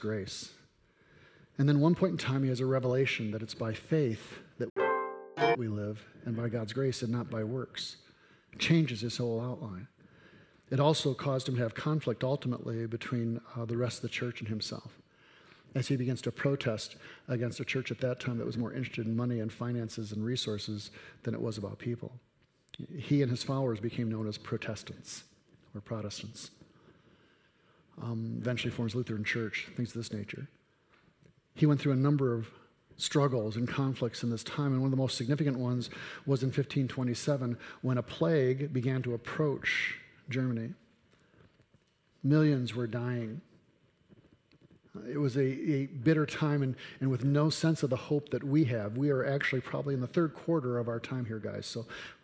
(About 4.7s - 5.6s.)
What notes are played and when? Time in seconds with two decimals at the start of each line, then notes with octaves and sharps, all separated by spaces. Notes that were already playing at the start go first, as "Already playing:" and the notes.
4.76 G4 A4 C5
5.37 E3 F4 A#4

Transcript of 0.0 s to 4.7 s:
grace. And then one point in time, he has a revelation that it's by faith that